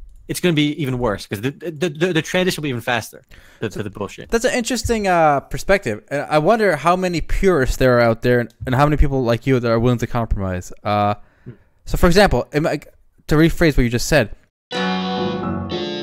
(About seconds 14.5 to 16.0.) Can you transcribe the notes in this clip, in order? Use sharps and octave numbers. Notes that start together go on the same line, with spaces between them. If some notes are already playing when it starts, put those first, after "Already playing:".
F#2 F#3 B3 F4 B4
G#1 A#2
F#1 E2 E6
F3 G#3 D4 A4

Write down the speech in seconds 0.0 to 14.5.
it's going to be even worse because the, the, the, the, transition will be even faster to, to the bullshit. That's an interesting uh, perspective. I wonder how many purists there are out there and, and, how many people like you that are willing to compromise. Uh, so, for example, to rephrase what you just said,